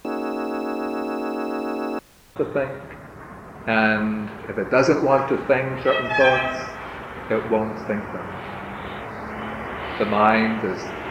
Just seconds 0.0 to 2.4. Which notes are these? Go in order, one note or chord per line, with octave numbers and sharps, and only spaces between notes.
A#3 C#4 D#4 F#4 G#4 E6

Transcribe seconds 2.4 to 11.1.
to think, and if it doesn't want to think certain thoughts, it won't think them. The mind is